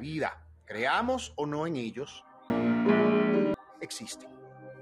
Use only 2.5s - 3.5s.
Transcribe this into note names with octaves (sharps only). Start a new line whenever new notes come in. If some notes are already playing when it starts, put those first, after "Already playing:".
Already playing: A#1 A#2 A#3
A#1 A#2 G#3
D#3 G3